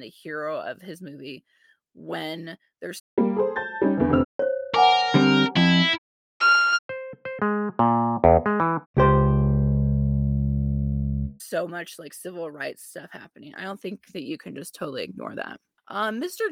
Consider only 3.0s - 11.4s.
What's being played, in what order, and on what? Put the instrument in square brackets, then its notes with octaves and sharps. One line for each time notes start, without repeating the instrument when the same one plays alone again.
[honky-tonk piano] G3 A#3
G#4 A4 C5
A5 G6 A6
G3 C#4 D#4
E2 D3 E3
F1 F2 D3 C4 E6 F6
[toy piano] C5 C#5
[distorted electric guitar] A#4 [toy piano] F#5 G#5 D6
[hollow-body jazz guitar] D3 G3 C4
[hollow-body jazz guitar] F2 [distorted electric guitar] E4
[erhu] F6
[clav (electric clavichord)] C5
C5
G#3
A#2
E2
G#3
E3
[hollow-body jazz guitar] C#2 G4 C5